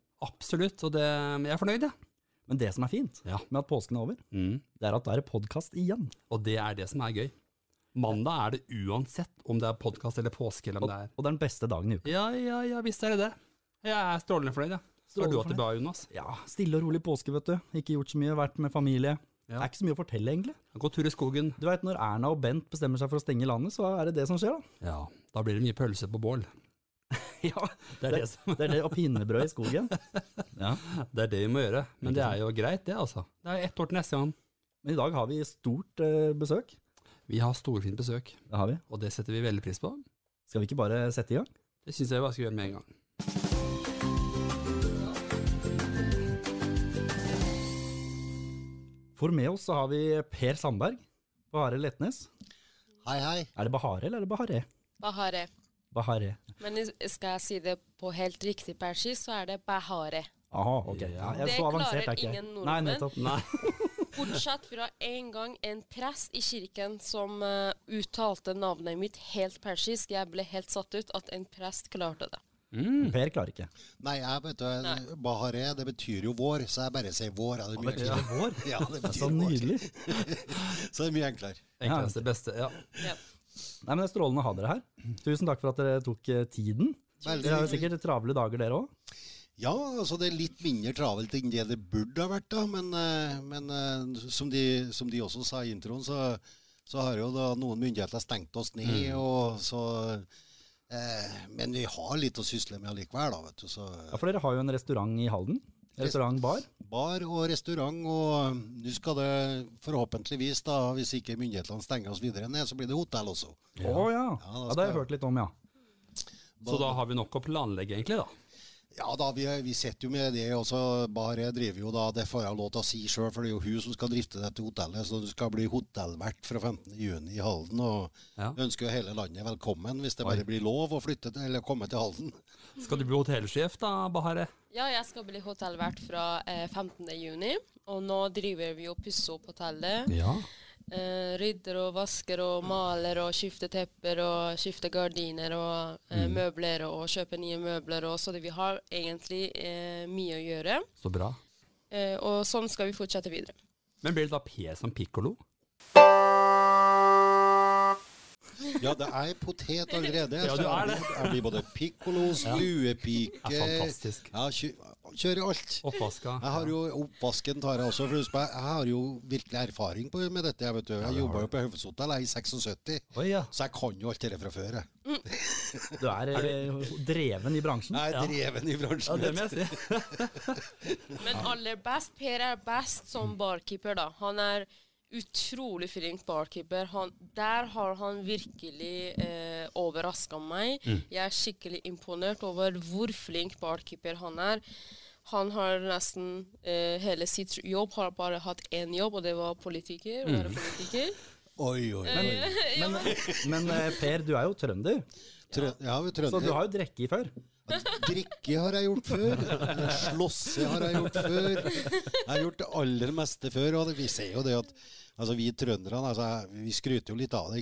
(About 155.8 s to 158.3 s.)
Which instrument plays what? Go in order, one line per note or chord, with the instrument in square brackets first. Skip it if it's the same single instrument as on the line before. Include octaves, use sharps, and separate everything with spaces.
[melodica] G3 G4 [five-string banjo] C5 D5 A5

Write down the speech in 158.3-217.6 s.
Ja, det er potet allerede. Ja, du er det. Jeg blir både pikkolo, stuepike Ja, fantastisk. Kjører alt. Oppvaska? Jeg har jo Oppvasken tar jeg også. For jeg har jo virkelig erfaring på, med dette. Jeg, vet du. jeg jobba jo på Høvedshotell i 76, Oi, ja. så jeg kan jo alt dette fra før. jeg. Du er eh, dreven i bransjen. Jeg er dreven i bransjen. Ja, det må jeg si. Men aller best, Per er best som barkeeper, da. Han er utrolig flink barkeeper. Han, der har han virkelig eh, overraska meg. Jeg er skikkelig imponert over hvor flink barkeeper han er. Han har nesten eh, hele sitt jobb har bare hatt én jobb, og det var politiker. Mm. være politiker. Oi, oi, oi. Men, men eh, Per, du er jo trønder, Trø ja, vi trønder. så du har jo drukket i før. Drikke har jeg gjort før. Slåsse har jeg gjort før. Jeg har gjort det aller meste før. Og vi ser jo det at altså, vi trønderne altså, vi skryter jo litt av det.